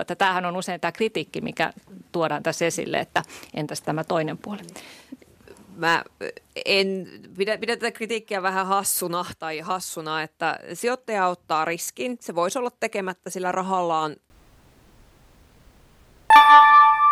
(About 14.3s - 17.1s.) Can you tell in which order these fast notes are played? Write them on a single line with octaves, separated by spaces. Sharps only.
A5 A6 D6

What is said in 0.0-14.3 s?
Että tämähän on usein tämä kritiikki, mikä tuodaan tässä esille, että entäs tämä toinen puoli. Mä en pidä, pidä tätä kritiikkiä vähän hassuna tai hassuna, että sijoittaja ottaa riskin. Se voisi olla tekemättä sillä rahallaan